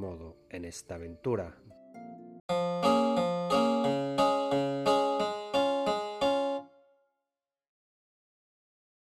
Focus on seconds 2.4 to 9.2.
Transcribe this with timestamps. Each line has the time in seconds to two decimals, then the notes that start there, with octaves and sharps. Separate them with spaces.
2.49 F3
2.83 A#3 C#4 G#4
3.17 F3
3.50 A#3 C#4 G#4
3.84 C#3
4.18 G#3 C#4 G#4
4.52 C#3
4.86 G#3 C#4 G#4
5.20 G#3
5.54 C#4 F4
5.87 G#3
6.22 C#4 F4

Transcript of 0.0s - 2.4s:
modo en esta aventura.